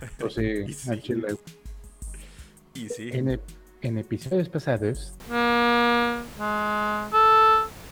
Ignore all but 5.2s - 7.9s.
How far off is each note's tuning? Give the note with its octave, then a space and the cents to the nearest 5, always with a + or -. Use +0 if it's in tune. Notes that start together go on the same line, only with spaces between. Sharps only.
A#3 +35
G#3 +20
A4 -5